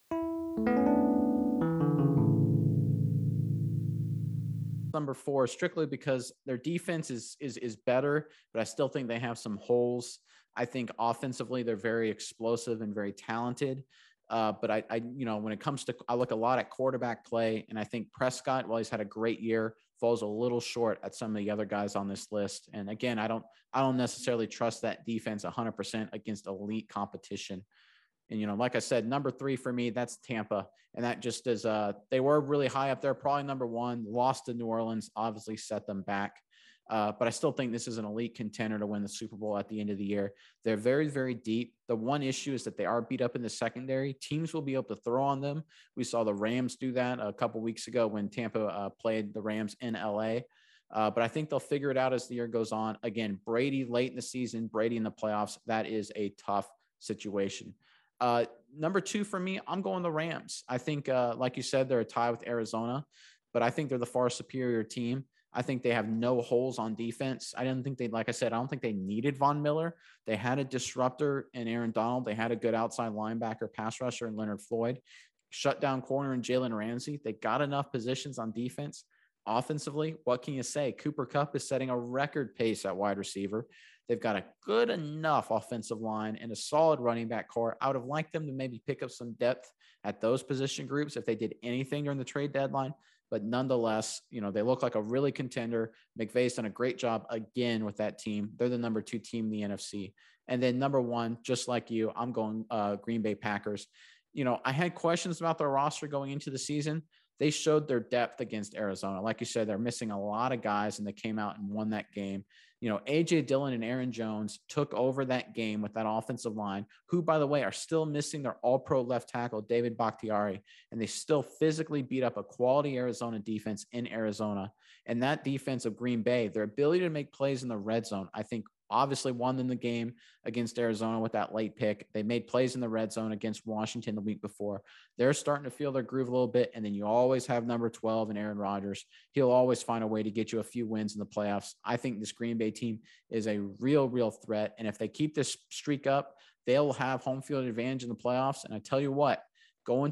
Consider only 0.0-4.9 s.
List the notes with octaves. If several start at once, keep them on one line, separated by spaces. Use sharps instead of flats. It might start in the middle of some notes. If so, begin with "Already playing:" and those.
E4
A3
B3
C#4
D4
E3
D3
C#3
A2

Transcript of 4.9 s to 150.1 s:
number four strictly because their defense is is is better, but I still think they have some holes. I think offensively they're very explosive and very talented. Uh, but I, I, you know, when it comes to, I look a lot at quarterback play, and I think Prescott, while he's had a great year, falls a little short at some of the other guys on this list. And again, I don't, I don't necessarily trust that defense 100% against elite competition. And you know, like I said, number three for me, that's Tampa, and that just is, uh, they were really high up there, probably number one. Lost to New Orleans, obviously set them back. Uh, but I still think this is an elite contender to win the Super Bowl at the end of the year. They're very, very deep. The one issue is that they are beat up in the secondary. Teams will be able to throw on them. We saw the Rams do that a couple weeks ago when Tampa uh, played the Rams in LA. Uh, but I think they'll figure it out as the year goes on. Again, Brady late in the season, Brady in the playoffs. That is a tough situation. Uh, number two for me, I'm going the Rams. I think, uh, like you said, they're a tie with Arizona, but I think they're the far superior team. I think they have no holes on defense. I didn't think they, like I said, I don't think they needed Von Miller. They had a disruptor in Aaron Donald. They had a good outside linebacker, pass rusher, and Leonard Floyd. Shut down corner and Jalen Ramsey. They got enough positions on defense. Offensively, what can you say? Cooper Kupp is setting a record pace at wide receiver. They've got a good enough offensive line and a solid running back corps. I would have liked them to maybe pick up some depth at those position groups if they did anything during the trade deadline. But nonetheless, you know, they look like a really contender. McVay's done a great job again with that team. They're the number two team in the NFC. And then number one, just like you, I'm going uh, Green Bay Packers. You know, I had questions about their roster going into the season they showed their depth against Arizona. Like you said, they're missing a lot of guys and they came out and won that game. You know, AJ Dillon and Aaron Jones took over that game with that offensive line, who, by the way, are still missing their all pro left tackle, David Bakhtiari, and they still physically beat up a quality Arizona defense in Arizona. And that defense of Green Bay, their ability to make plays in the red zone, I think obviously won in the game against Arizona with that late pick. They made plays in the red zone against Washington the week before. They're starting to feel their groove a little bit. And then you always have number 12 and Aaron Rodgers. He'll always find a way to get you a few wins in the playoffs. I think this Green Bay team is a real, real threat. And if they keep this streak up, they'll have home field advantage in the playoffs. And I tell you what, going